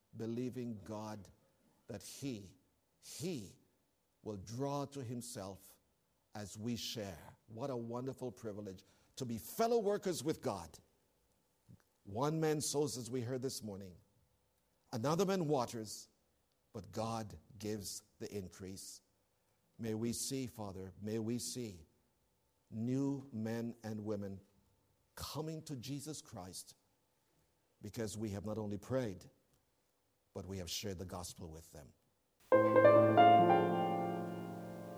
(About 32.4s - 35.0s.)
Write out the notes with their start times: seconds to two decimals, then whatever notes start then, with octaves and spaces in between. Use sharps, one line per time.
32.52 A2 C5
32.74 A2 C5
32.84 D5
32.96 A2
33.17 A2 F5
33.39 F3
33.50 G5